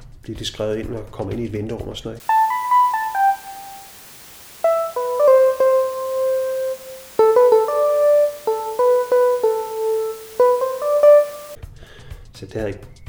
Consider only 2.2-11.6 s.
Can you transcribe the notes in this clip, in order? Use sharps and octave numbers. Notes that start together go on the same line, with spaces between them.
A5
B5
B5
A5
G5
E5
B4
D5
C5
C5
A4
B4
A4
D5
A4
B4
B4
A4
B4
C5
D5
D5